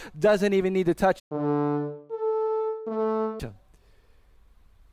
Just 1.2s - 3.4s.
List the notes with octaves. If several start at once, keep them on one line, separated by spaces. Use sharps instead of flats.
D3
A4
A3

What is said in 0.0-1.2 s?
doesn't even need to touch